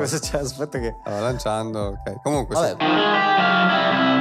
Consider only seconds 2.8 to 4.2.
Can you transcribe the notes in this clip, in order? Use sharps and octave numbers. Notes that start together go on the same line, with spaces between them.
D#3 F3
G#3
G4
F#3 F5
G3 E4
C2 E4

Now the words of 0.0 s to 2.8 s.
cosa c'è aspetta che Stava lanciando, ok. Comunque, sì, Vabbè.